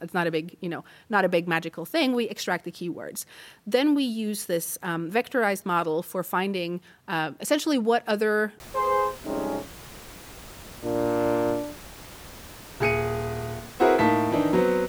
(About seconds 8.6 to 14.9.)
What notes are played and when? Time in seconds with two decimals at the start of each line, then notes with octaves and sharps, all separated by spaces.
8.75 G#4 B4 C5
9.24 F2 C3 G3 G#3 C#4 D#4
10.84 A#2 D4
12.80 D#1 G#4 C#7 D#7
13.80 C4 E4 F#4 G#4 A#4 B4
13.98 A2 A#3 D#4 A5 B6
14.30 D#3 E3 D4 D#4
14.53 F#3 B3 C4